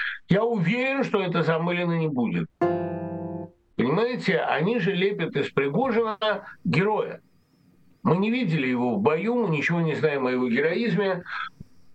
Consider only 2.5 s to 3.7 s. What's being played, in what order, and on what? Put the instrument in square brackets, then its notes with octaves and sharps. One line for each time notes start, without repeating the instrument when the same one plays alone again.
[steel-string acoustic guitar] G2 E3 F3 [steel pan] F4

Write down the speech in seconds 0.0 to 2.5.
Я уверен, что это замылено не будет.